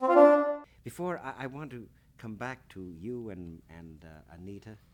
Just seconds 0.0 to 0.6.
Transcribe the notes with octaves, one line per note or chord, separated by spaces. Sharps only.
C4
F4
D4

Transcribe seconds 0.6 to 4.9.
Before I, I want to come back to you and and uh, Anita